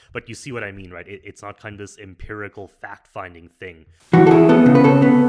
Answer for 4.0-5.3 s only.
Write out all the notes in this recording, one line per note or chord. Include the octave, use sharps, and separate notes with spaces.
E3 F#4
A4
E4 G#4
B3 A4
C#3
B4
C#3 A4
B3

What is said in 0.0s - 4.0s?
But you see what i mean right? It, it's not kind of this empirical fact finding thing.